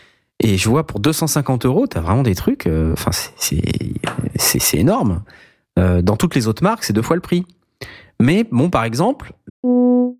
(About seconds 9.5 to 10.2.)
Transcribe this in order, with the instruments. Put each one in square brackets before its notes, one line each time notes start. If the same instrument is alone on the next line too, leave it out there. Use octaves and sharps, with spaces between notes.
[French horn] B3